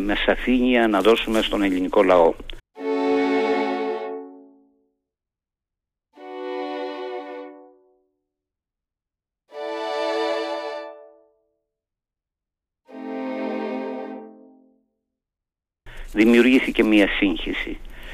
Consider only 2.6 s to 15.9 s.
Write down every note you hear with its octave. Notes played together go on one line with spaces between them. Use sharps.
A3 C#4 F#4 A4
D4 F#4 B4
E4 A4 D5 F#5 A5
A3 C4 D#4 G4